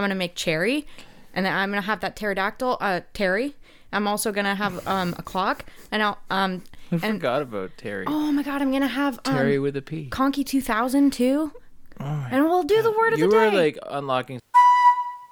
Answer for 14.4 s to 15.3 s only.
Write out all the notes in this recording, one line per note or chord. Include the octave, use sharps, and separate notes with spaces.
B5